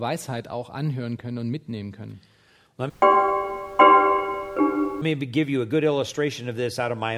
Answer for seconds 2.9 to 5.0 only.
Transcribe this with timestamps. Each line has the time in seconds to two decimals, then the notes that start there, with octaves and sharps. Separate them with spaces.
3.02 G4 B4 D5 G5 C6
3.79 G4 B4 D5 G5 C6
4.56 D4 G4 B4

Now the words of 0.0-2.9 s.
Weisheit auch anhören können und mitnehmen können. Let